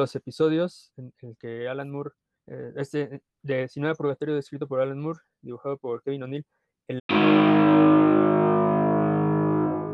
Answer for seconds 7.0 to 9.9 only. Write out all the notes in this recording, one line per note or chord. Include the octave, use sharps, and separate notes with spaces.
G#2 D#3